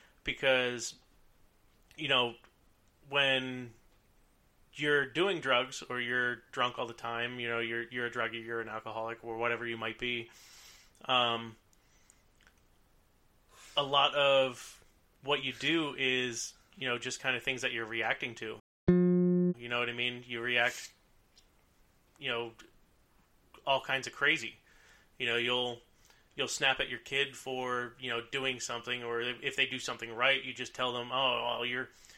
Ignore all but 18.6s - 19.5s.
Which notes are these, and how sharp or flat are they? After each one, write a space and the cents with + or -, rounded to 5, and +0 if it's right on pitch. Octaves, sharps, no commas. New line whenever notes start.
F3 +35